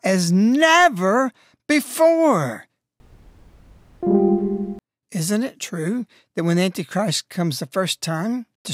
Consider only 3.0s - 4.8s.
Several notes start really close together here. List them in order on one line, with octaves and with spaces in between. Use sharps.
F4 G3 G#3 G4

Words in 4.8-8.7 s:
Isn't it true that when the Antichrist comes the first time to